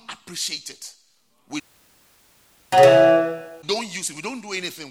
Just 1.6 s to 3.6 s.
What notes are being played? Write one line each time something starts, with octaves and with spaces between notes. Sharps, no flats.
F#3
C#3
E3